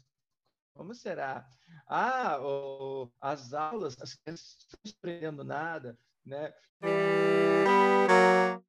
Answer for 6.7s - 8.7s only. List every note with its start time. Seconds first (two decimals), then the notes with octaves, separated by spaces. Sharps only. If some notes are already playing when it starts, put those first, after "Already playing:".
6.83 E3 G3
7.65 G3 B3
8.07 F#3 A#3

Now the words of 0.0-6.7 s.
Como será? Ah, o- as aulas, as crianças não estão aprendendo nada, né?